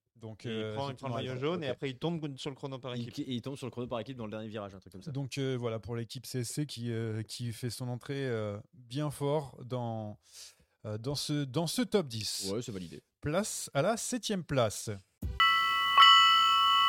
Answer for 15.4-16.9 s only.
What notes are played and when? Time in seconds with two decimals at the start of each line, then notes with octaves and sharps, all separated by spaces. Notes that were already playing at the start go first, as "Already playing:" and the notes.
Already playing: C#6 E6 B6 F#7
15.98 C#6 E6 B6 F#7